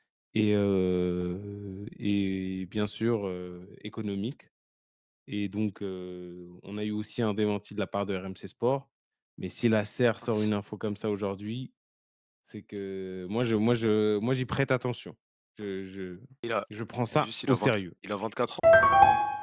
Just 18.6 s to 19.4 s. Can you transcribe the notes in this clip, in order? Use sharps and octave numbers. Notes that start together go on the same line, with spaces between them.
E5
G6
C#6
G5
G#5